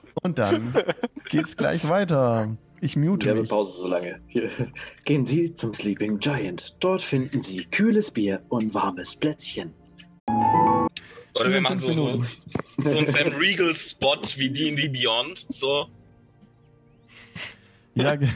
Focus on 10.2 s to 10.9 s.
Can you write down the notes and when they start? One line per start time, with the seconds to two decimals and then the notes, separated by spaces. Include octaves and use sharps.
10.28 A2 G#5
10.41 A5
10.54 E3 B5
10.67 C#6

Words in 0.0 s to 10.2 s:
Und dann geht's gleich weiter. Ich mute mich. Werbepause so lange. Hier. Gehen Sie zum Sleeping Giant. Dort finden Sie kühles Bier und warmes Plätzchen.